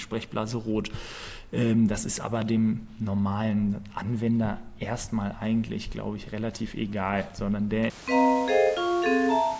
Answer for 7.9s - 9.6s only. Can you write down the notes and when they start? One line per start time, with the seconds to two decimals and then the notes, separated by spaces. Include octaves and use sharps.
8.08 C4 B4 D#5 F5 A#5
8.48 G#4 A4 C5 D#5 F5 G5
8.77 F4 F5 C#6
9.02 C4 G#4 A4 F5
9.29 E5 A5 A#5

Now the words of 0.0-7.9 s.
Sprechblase rot. Ähm, das ist aber dem normalen Anwender erstmal eigentlich, glaube ich, relativ egal, sondern der